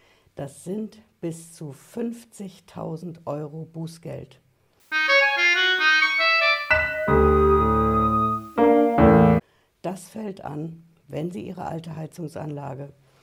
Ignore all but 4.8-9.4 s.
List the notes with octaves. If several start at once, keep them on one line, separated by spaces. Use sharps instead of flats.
D#4
C#5
G#5
F4
F#4
D#4
C#6
E5
D5
D#5 F#6 B6 E7
D2 G4 D#6
A2
A#3 D4 F5
E2 A2 A#3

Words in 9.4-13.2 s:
Das fällt an, wenn Sie Ihre alte Heizungsanlage